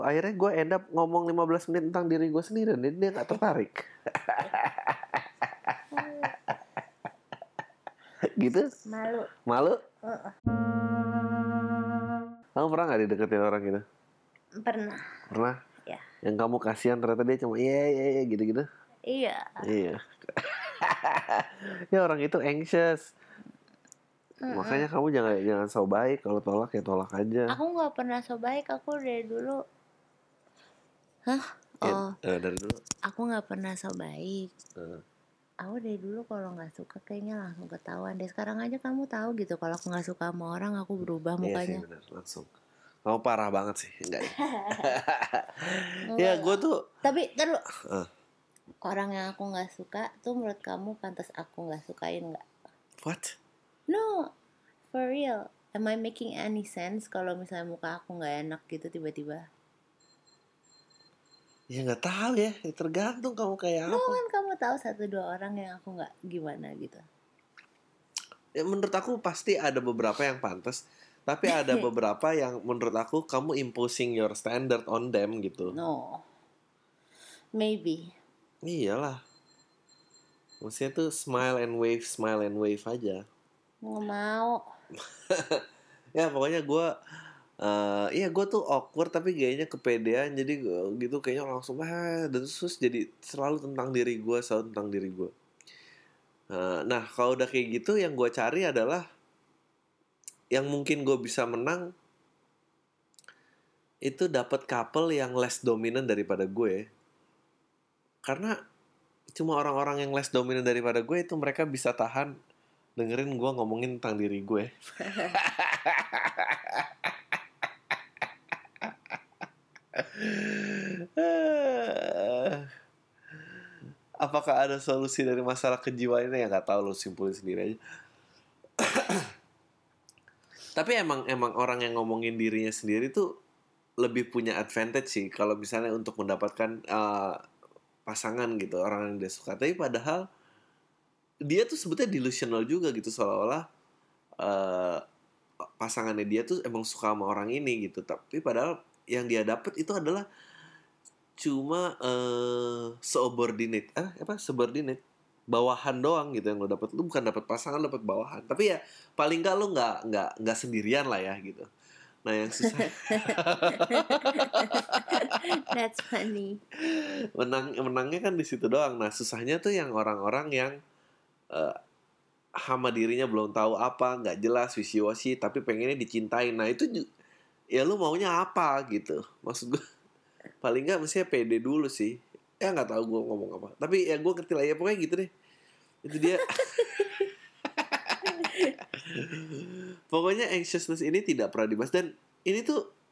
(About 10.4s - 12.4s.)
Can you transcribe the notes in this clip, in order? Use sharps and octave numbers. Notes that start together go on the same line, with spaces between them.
A2 A#3